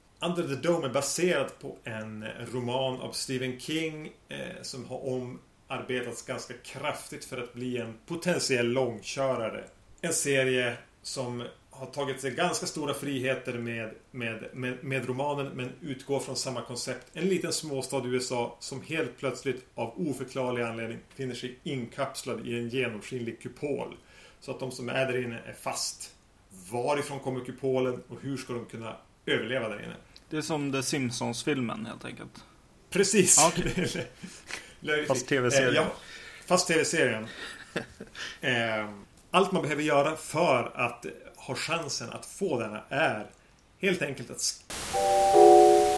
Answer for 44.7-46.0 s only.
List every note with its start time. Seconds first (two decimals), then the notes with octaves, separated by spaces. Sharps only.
44.93 F#4 B4 D5 G5
45.33 F4 G#4 B4 D5 F#5